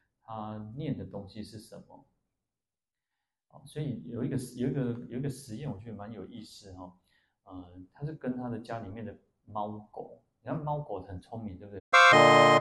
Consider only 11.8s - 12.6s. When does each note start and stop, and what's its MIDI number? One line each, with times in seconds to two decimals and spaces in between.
11.93 12.12 72
11.93 12.12 77
11.93 12.12 85
11.93 12.12 86
11.93 12.12 88
12.12 12.57 46
12.12 12.57 50
12.12 12.57 75
12.12 12.57 84